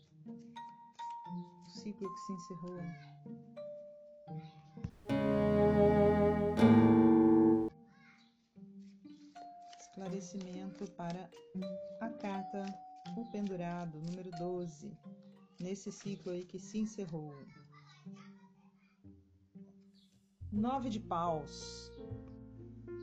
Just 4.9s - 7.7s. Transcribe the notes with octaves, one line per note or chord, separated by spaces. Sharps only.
E2 C#3 G#3
D#2 A2 A#3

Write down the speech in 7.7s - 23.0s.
Esclarecimento para a carta O Pendurado, número 12. Nesse ciclo aí que se encerrou. Nove de paus.